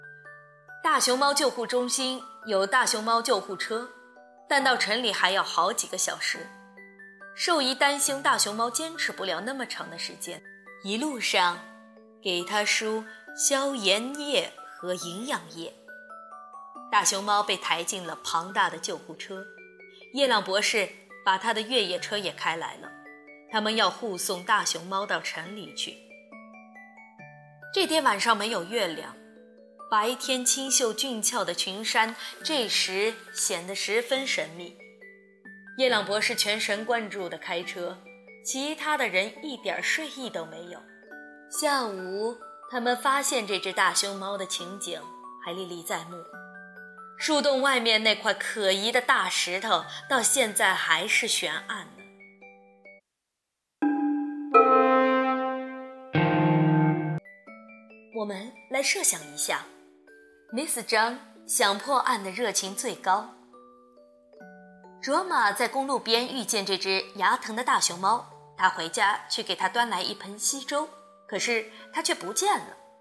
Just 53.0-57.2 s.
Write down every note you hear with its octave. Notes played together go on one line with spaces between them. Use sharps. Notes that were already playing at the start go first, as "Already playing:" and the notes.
D4
C4 A4 A#4 F5
D#3 F3